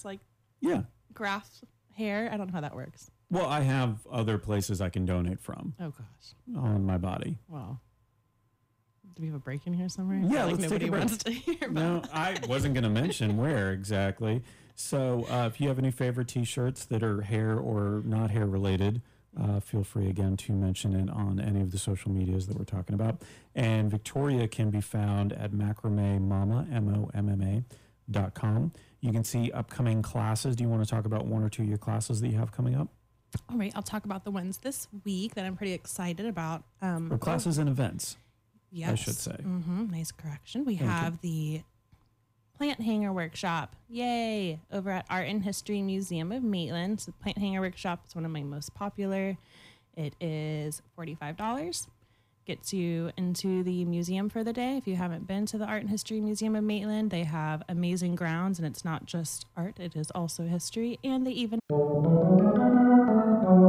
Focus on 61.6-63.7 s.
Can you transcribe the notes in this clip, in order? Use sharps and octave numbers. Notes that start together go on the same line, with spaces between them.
D3
E3
F#3
G#3
B3
B3
A3
F#3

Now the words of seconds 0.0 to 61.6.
like Yeah. graft hair. I don't know how that works. Well, I have other places I can donate from Oh gosh. on my body. Well. Do we have a break in here somewhere? Yeah, like let's take a nobody break. wants to hear No, I wasn't going to mention where exactly. So, uh, if you have any favorite T-shirts that are hair or not hair related, uh, feel free again to mention it on any of the social medias that we're talking about. And Victoria can be found at macrame mama m o m m a dot com. You can see upcoming classes. Do you want to talk about one or two of your classes that you have coming up, All right, I'll talk about the ones this week that I'm pretty excited about. Um, or classes and events? yes. I should say. hmm nice correction. We Thank you. have the plant hanger workshop. Yay! Over at Art and History Museum of Maitland. So the plant hanger workshop is one of my most popular. It is $45. Gets you into the museum for the day. If you haven't been to the Art and History Museum of Maitland, they have amazing grounds and it's not just art, it is also history. And they even